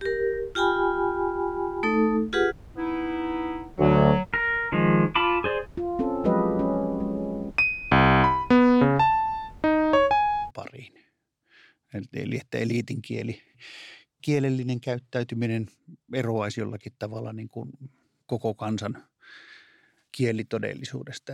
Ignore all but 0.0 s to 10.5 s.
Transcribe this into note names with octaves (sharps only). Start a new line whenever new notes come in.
G4 A#4
F4 G4 G5 G#5 B5
A3 D#4 A4
F4 G4 G#4 B4 F#5
B3 D#4 E4
D2 F#3
A#4
D#3 F3 G#3
F4 A5 B5 D6
G#4 C5 D5
F4
C4 C#4 A4
F3 F#3 G#3 G4 B4 D#5
C#4
G#3
D#7
C2
B5
B3
C#3
A5
D#4
C#5
G#5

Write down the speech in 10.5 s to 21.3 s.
pariin. Eli että eliitin kieli, kielellinen käyttäytyminen eroaisi jollakin tavalla niin kuin koko kansan kielitodellisuudesta.